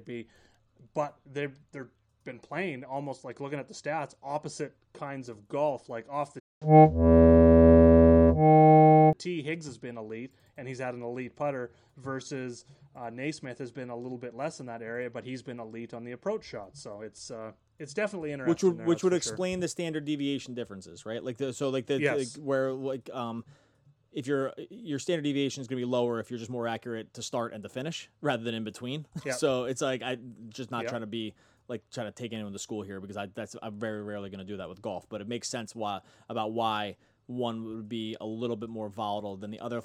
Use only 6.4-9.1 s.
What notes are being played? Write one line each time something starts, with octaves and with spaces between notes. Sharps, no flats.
D#3
E2
D#3